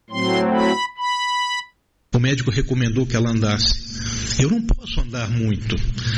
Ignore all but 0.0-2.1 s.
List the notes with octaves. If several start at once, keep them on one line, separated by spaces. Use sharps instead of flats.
A2 F#3 C4 C6
B5
B5